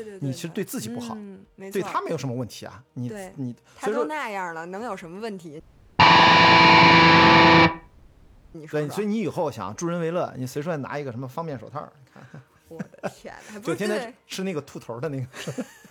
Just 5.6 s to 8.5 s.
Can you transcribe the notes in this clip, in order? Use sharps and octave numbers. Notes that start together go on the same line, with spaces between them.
F2 E3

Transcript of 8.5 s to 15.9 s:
你说对，所以你以后想助人为乐，你随便拿一个什么方便手套，你看我的天，还 不就天天吃那个兔头的那个，